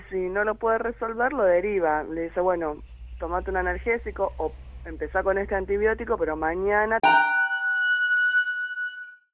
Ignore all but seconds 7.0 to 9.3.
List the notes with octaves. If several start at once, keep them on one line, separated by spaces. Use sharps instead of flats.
G5 A#5 F#6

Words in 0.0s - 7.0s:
si no lo puede resolver, lo deriva. Le dice, bueno, tomate un analgésico o empezá con este antibiótico, pero mañana